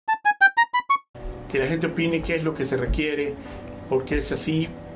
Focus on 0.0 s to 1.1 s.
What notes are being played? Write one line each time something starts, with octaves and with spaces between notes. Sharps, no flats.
A5
G#5
G5
A#5
B5
C#6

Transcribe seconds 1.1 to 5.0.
que la gente opine qué es lo que se requiere, por qué es así,